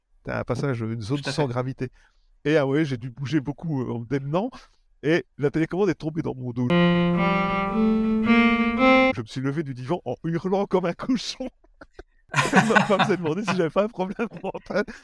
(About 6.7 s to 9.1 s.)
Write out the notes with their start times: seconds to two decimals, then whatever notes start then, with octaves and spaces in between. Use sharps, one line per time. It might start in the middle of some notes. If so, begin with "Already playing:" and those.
Already playing: F3
7.15 G3
7.69 A3
8.24 A#3
8.79 C4